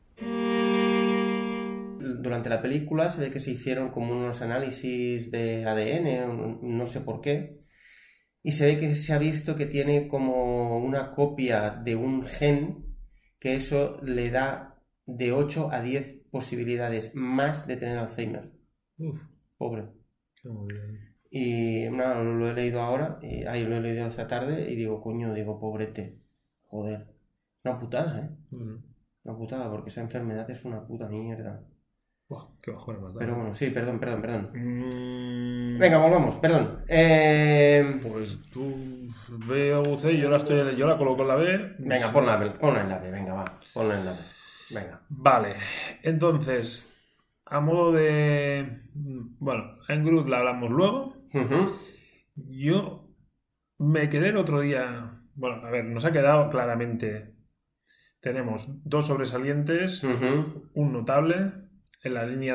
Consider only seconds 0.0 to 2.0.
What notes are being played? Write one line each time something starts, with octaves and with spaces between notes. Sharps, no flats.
G3 A#3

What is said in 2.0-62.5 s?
durante la película se ve que se hicieron como unos análisis de ADN, no sé por qué, y se ve que se ha visto que tiene como una copia de un gen que eso le da de 8 a 10 posibilidades más de tener Alzheimer. Uf, Pobre. qué. Y nada, lo he leído ahora, y, ahí lo he leído esta tarde, y digo, coño, digo, pobrete. Joder. Una putada, ¿eh? Una putada, porque esa enfermedad es una puta mierda. Buah, qué da. Pero bueno, sí, perdón, perdón, perdón. Mm, Venga, volvamos, perdón. Eh, Pues tú ve a UC yo la, estoy, yo la coloco en la B. venga, ponla, ponla en la B, venga, va, ponla en la B. Venga. Vale, entonces, a modo de... Bueno, en Groot la hablamos luego. Yo me quedé el otro día... Bueno, a ver, nos ha quedado claramente... Tenemos dos sobresalientes, un notable. En la línea